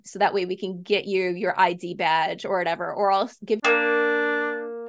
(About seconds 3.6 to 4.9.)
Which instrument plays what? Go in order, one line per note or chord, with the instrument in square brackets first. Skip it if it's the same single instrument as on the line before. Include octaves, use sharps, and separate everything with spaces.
[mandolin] A#3 [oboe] D4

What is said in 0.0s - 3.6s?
So that way we can get you your ID badge or whatever, or I'll give